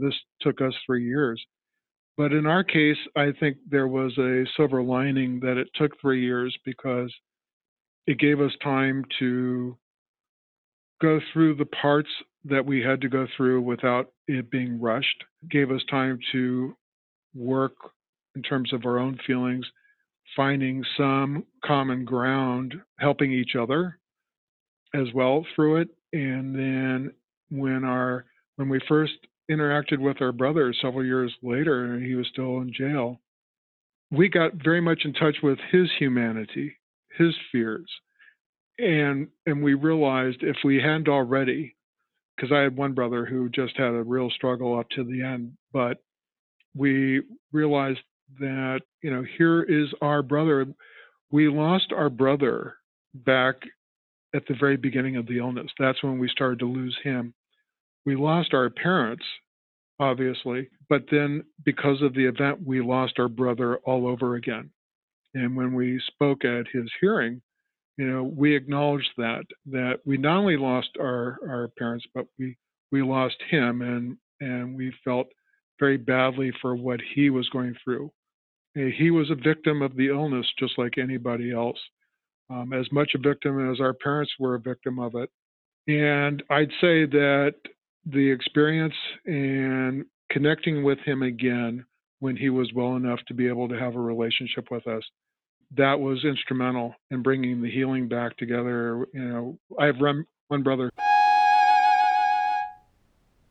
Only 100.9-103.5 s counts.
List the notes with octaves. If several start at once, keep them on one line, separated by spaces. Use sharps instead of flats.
F#5 G#5